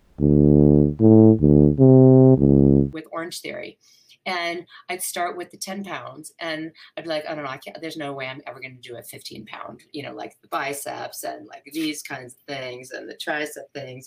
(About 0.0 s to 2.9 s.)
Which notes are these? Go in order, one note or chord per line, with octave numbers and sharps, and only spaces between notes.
D2
A2
D2
C3
C#2